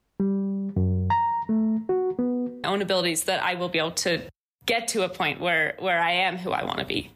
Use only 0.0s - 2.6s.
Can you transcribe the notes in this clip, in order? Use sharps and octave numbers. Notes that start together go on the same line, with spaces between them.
G3
F#2
A#5
A3
F#4
B3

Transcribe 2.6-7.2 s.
own abilities that I will be able to get to a point where where I am who I want to be.